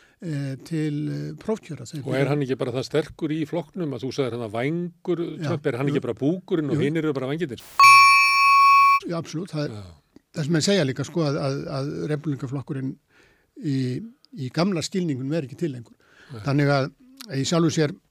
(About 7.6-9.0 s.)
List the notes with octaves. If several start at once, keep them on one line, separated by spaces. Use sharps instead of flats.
C#6 D7